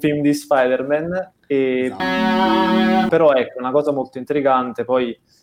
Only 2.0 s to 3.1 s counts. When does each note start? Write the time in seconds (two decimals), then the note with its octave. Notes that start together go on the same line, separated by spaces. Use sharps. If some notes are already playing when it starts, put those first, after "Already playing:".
Already playing: F#3 C4
2.16 A3
2.43 E4
2.69 A3